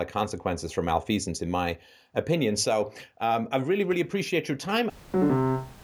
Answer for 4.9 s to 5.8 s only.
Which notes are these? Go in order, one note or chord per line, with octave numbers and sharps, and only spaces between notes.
F#3
D3
C3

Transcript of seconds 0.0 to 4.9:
of consequences for malfeasance, in my opinion. So um, I really, really appreciate your time.